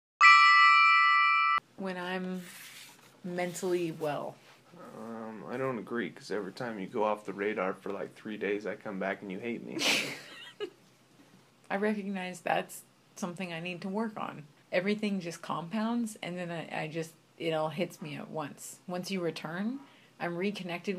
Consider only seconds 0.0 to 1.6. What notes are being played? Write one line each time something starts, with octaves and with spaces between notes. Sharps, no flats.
D6 E6 B6 D7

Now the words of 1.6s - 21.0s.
when I'm mentally well. Um, I don't agree because every time you go off the radar for like three days, I come back and you hate me. I recognize that's something I need to work on. Everything just compounds, and then I, I just, it all hits me at once. Once you return, I'm reconnected